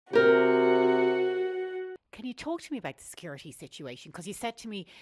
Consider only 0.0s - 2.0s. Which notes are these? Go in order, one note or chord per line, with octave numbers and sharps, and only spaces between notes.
C3 F#4 G4 A#4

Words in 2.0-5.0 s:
Can you talk to me about the security situation? Because you said to me